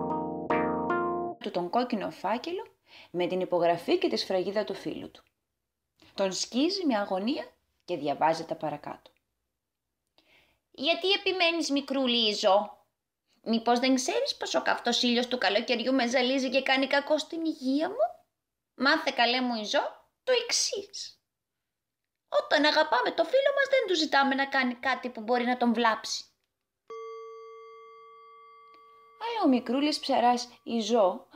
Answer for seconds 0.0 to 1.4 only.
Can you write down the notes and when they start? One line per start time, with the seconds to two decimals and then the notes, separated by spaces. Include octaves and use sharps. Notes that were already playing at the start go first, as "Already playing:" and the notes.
Already playing: F2 D#3 A#3
0.10 D#4
0.50 F2 D#3 A#3 D#4
0.90 F4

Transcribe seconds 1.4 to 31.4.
του τον κόκκινο φάκελο με την υπογραφή και τη σφραγίδα του φίλου του. Τον σκίζει με αγωνία και διαβάζει τα παρακάτω. «Γιατί επιμένεις μικρούλη ζω» Μήπως δεν ξέρεις πως ο καυτός ήλιος του καλοκαιριού με ζαλίζει και κάνει κακό στην υγεία μου; Μάθε καλέ μου η ζώ το εξής. Όταν αγαπάμε το φίλο μας δεν του ζητάμε να κάνει κάτι που μπορεί να τον βλάψει. Αλλά ο μικρούλης ψαράς ζώ,